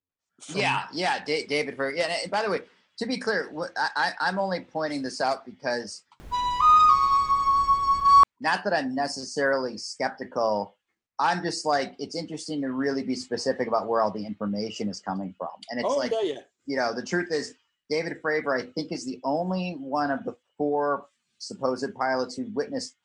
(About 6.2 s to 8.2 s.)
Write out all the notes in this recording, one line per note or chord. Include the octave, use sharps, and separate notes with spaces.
B5
D#6
C#6
C#6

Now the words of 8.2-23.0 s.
not that I'm necessarily skeptical. I'm just like it's interesting to really be specific about where all the information is coming from, and it's oh like yeah, yeah. you know, the truth is, David Fravor, I think, is the only one of the four supposed pilots who witnessed